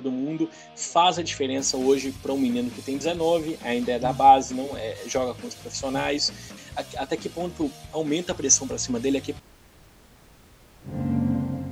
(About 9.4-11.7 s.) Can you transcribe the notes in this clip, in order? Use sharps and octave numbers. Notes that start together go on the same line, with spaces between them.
F#1 C#2 D3 A#3 C4